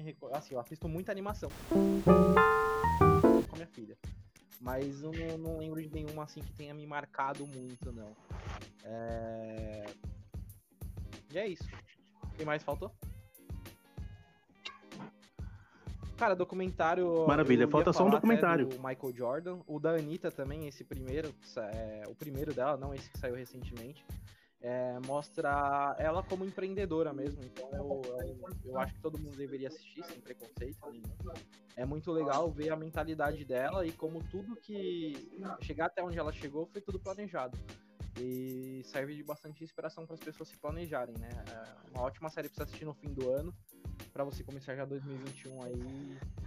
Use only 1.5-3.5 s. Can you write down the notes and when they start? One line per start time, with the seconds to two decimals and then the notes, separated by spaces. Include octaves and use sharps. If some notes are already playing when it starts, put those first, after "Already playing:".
1.71 G3 E4
2.06 D#2 F3 F#3 G#4 D5 D#6
2.36 A4 G5 C6 D#6 F6 A6
2.84 E2 A#5
3.01 E2 G2 D#3 G4 F#5 D6
3.23 A#3 C#4 E4 F4 A4 B4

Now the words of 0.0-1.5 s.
recordo. Assim, eu assisto muita animação